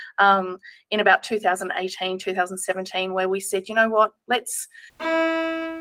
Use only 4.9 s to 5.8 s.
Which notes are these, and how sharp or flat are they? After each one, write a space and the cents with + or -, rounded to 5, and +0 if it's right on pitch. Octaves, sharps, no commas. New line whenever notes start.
E4 -20